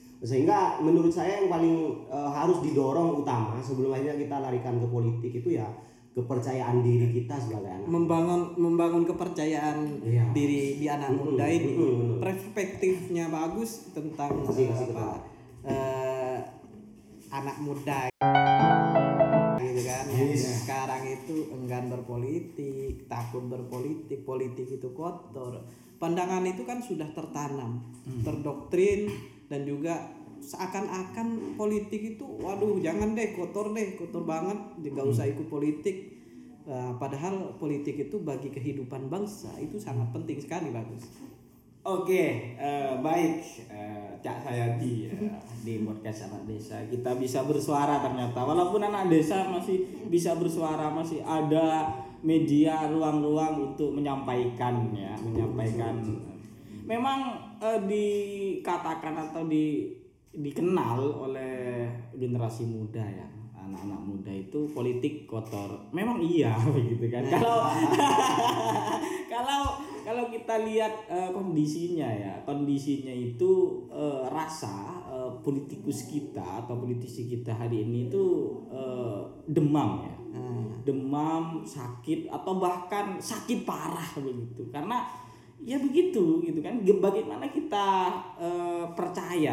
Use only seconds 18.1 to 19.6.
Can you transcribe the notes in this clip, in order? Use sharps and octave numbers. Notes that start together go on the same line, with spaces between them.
C#3 G5
F#5
G5
E3 A3 G5
F#5
C#3 E5
E5
E3 A3 E5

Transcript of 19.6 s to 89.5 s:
gitu kan yang sekarang itu enggan berpolitik takut berpolitik politik itu kotor. Pandangan itu kan sudah tertanam terdoktrin dan juga seakan-akan politik itu waduh jangan deh kotor deh kotor banget nggak usah ikut politik. Nah, padahal politik itu bagi kehidupan bangsa itu sangat penting sekali bagus Oke, eh, baik eh, Cak Sayati ya, di podcast anak desa. Kita bisa bersuara ternyata. Walaupun anak desa masih bisa bersuara masih ada media ruang-ruang untuk menyampaikan ya menyampaikan. Memang eh, dikatakan atau di dikenal oleh generasi muda ya anak-anak muda itu politik kotor. Memang iya begitu kan. Kalau kalau kalau kita lihat eh, kondisinya ya kondisinya itu eh, rasa eh, politikus kita atau politisi kita hari ini itu eh, demam ya. Demam sakit atau bahkan sakit parah begitu. Karena ya begitu gitu kan. Bagaimana kita eh, percaya